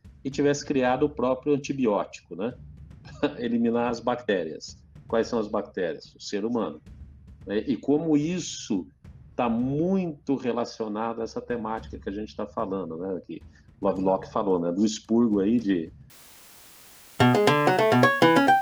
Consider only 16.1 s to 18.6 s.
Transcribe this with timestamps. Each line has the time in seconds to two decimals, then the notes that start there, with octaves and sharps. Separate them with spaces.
17.20 B2
17.35 G#3
17.47 D3
17.67 F#3
17.79 A3
17.92 B2
18.03 C#5
18.22 E3
18.36 C#4
18.48 G5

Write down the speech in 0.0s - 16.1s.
e tivesse criado o próprio antibiótico, né? eliminar as bactérias. Quais são as bactérias? O ser humano. Né? E como isso está muito relacionado a essa temática que a gente está falando, né? Que Lovelock falou, né? Do expurgo aí de,